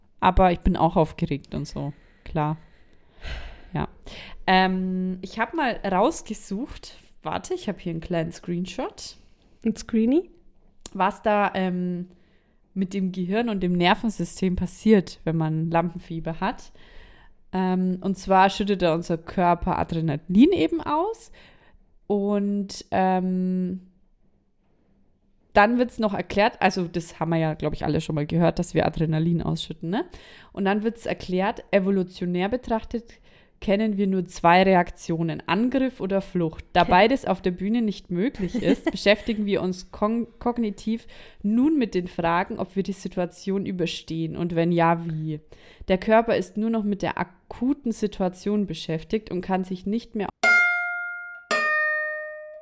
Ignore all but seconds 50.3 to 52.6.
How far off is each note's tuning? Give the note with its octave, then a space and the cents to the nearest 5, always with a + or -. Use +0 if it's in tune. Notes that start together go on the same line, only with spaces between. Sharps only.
F5 +20
D#5 -30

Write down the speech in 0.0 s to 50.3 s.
aber ich bin auch aufgeregt und so. Klar. Ja. Ähm, ich habe mal rausgesucht, warte, ich habe hier einen kleinen Screenshot, Und Screeny? was da ähm, mit dem Gehirn und dem Nervensystem passiert, wenn man Lampenfieber hat. Ähm, und zwar schüttet da unser Körper Adrenalin eben aus. Und ähm, dann wird es noch erklärt, also das haben wir ja, glaube ich, alle schon mal gehört, dass wir Adrenalin ausschütten, ne? Und dann wird es erklärt, evolutionär betrachtet kennen wir nur zwei Reaktionen, Angriff oder Flucht. Da beides auf der Bühne nicht möglich ist, beschäftigen wir uns kognitiv nun mit den Fragen, ob wir die Situation überstehen und wenn ja, wie. Der Körper ist nur noch mit der akuten Situation beschäftigt und kann sich nicht mehr